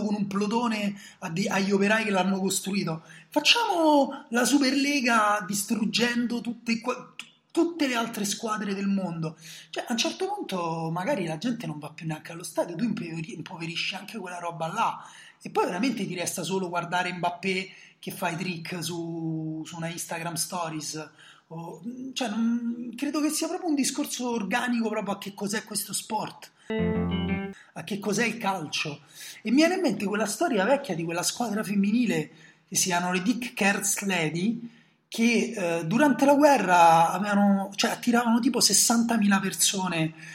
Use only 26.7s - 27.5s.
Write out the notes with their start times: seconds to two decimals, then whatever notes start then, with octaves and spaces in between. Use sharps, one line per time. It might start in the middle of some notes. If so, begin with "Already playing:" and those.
Already playing: A3
26.79 F2
26.95 F2
27.11 G3
27.29 G3